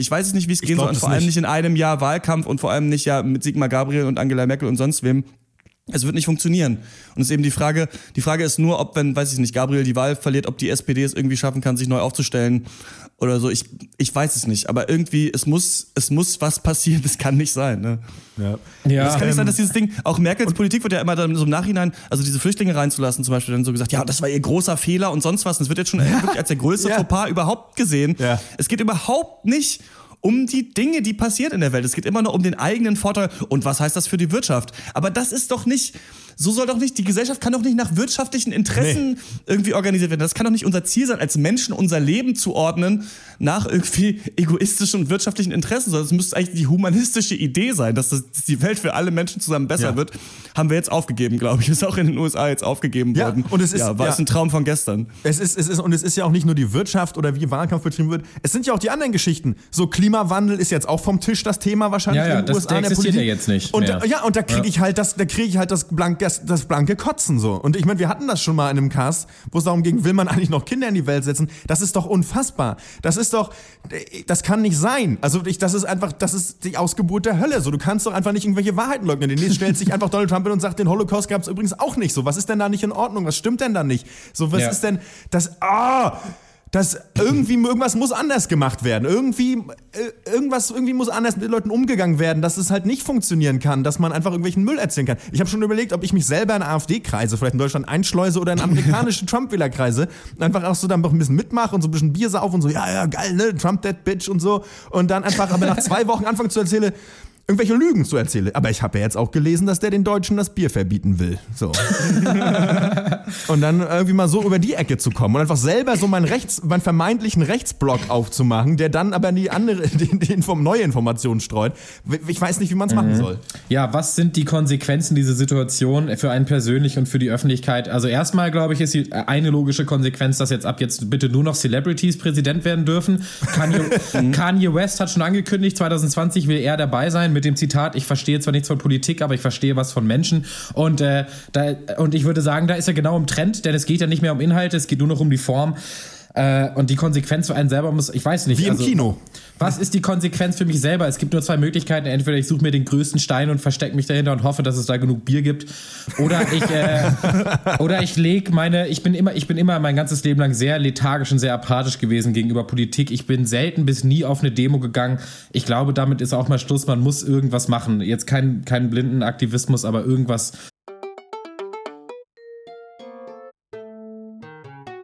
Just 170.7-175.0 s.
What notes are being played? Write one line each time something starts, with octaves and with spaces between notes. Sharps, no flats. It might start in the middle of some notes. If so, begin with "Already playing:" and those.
G3
G4
F#5
A4
E4
G3
A4
D3
B4
A#4
F5
A#3 B3 C5 C#6
A4
A3
D#3
C#3
F#4